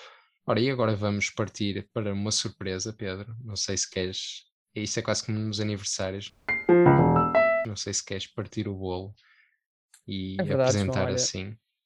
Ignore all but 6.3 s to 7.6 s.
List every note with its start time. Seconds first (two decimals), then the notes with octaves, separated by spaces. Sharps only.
6.49 C7
6.69 F3
6.86 C#2
6.98 E1
7.16 E6
7.35 E5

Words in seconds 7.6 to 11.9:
Não sei se queres partir o bolo e É verdade, apresentar João, olha, assim.